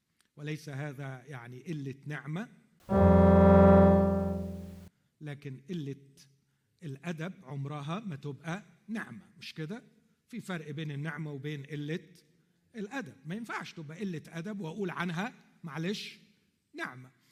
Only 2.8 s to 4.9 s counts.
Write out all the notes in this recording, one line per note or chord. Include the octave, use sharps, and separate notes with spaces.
F2 G3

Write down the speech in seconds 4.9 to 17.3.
لكن قلة الأدب عمرها ما تبقى نعمة. مش كده؟ في فرق بين النعمة وبين قلة الأدب. ما ينفعش تبقى قلة أدب وأقول عنها معلش نعمة.